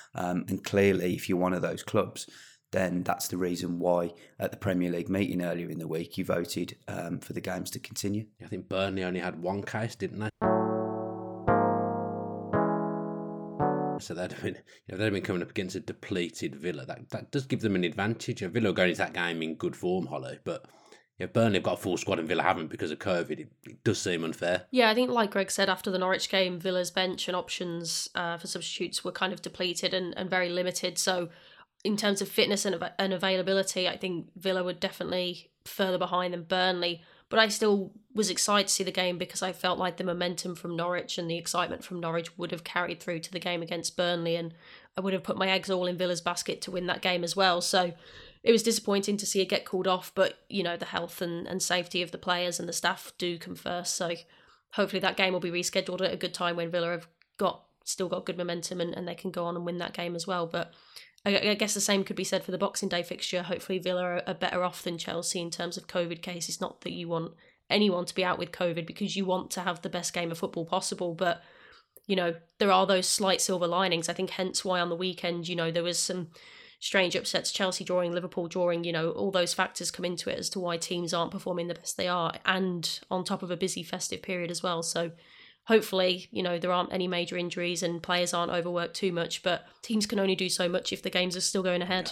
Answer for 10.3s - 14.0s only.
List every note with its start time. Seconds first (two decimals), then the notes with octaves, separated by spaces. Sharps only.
10.42 A2 F#3 A3
11.48 G#2 F3 A#3
12.53 E3 G#3 C#4
13.60 D3 F#3 B3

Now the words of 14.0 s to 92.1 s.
So they'd have been, you know, they'd have been coming up against a depleted Villa. That that does give them an advantage. You Villa are going into that game in good form, Hollow, but yeah, Burnley have got a full squad and Villa haven't because of COVID. It, it does seem unfair. Yeah, I think like Greg said after the Norwich game, Villa's bench and options uh, for substitutes were kind of depleted and, and very limited. So, in terms of fitness and, and availability, I think Villa were definitely further behind than Burnley. But I still was excited to see the game because I felt like the momentum from Norwich and the excitement from Norwich would have carried through to the game against Burnley, and I would have put my eggs all in Villa's basket to win that game as well. So it was disappointing to see it get called off, but you know the health and, and safety of the players and the staff do come first. So hopefully that game will be rescheduled at a good time when Villa have got still got good momentum and, and they can go on and win that game as well. But I, I guess the same could be said for the Boxing Day fixture. Hopefully, Villa are, are better off than Chelsea in terms of COVID cases. Not that you want anyone to be out with COVID because you want to have the best game of football possible, but you know there are those slight silver linings. I think hence why on the weekend, you know, there was some strange upsets. Chelsea drawing, Liverpool drawing. You know, all those factors come into it as to why teams aren't performing the best they are, and on top of a busy festive period as well. So hopefully, you know, there aren't any major injuries and players aren't overworked too much, but teams can only do so much if the games are still going ahead.